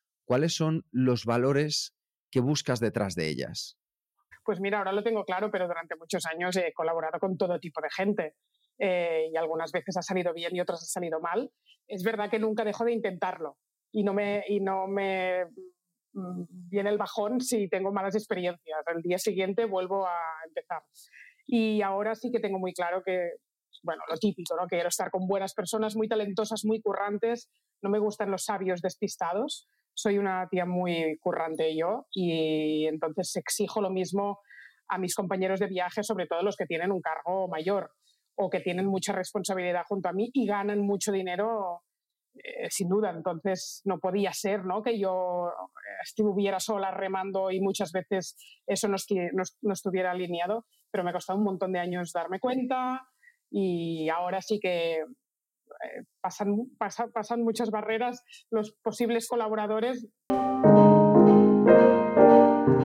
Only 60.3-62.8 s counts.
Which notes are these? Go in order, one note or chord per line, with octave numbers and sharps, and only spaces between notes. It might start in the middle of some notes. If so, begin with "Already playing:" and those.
Already playing: C4 G4 D5
D3 G#3 D#4
D#3 G#3 C4 F4
A#3 F4 C5 D#5
A#3 D4 G4
C3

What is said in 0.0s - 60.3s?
¿cuáles son los valores que buscas detrás de ellas? Pues mira, ahora lo tengo claro, pero durante muchos años he colaborado con todo tipo de gente. eh, y algunas veces ha salido bien y otras ha salido mal. Es verdad que nunca dejo de intentarlo y no me, y no me mm, viene el bajón si tengo malas experiencias. El día siguiente vuelvo a empezar. Y ahora sí que tengo muy claro que, bueno, lo típico, ¿no? Quiero estar con buenas personas, muy talentosas, muy currantes. No me gustan los sabios despistados. Soy una tía muy currante yo y entonces exijo lo mismo a mis compañeros de viaje, sobre todo los que tienen un cargo mayor o que tienen mucha responsabilidad junto a mí y ganan mucho dinero eh, sin duda. Entonces no podía ser ¿no? que yo estuviera sola remando y muchas veces eso no, no, estuviera alineado, pero me ha costado un montón de años darme cuenta y ahora sí que eh, pasan, pasan muchas barreras los posibles colaboradores